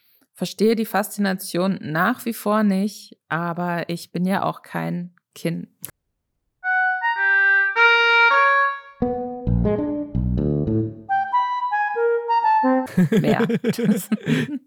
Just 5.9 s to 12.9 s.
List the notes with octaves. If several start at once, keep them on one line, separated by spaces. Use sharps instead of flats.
F#5
A#5
G4
A#4
C#5
B3
A#1
G#3
D4
B1
D2
A2
G5
B5
G#5
A#4
A#5
A5
C4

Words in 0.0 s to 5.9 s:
verstehe die Faszination nach wie vor nicht, aber ich bin ja auch kein Kind